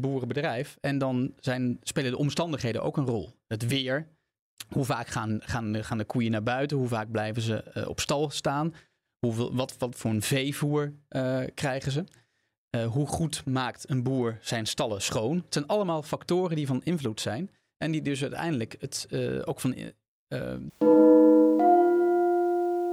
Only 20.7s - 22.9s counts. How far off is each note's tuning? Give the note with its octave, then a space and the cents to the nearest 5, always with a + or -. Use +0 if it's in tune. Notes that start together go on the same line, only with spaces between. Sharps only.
A3 +15 D#4 +0 B4 -5
F4 +0 F5 +20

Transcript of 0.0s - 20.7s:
boerenbedrijf en dan zijn, spelen de omstandigheden ook een rol. Het weer, hoe vaak gaan, gaan, gaan de koeien naar buiten, hoe vaak blijven ze uh, op stal staan, hoeveel, wat, wat voor een veevoer uh, krijgen ze. Uh, hoe goed maakt een boer zijn stallen schoon? Het zijn allemaal factoren die van invloed zijn. En die dus uiteindelijk het, uh, ook van, uh,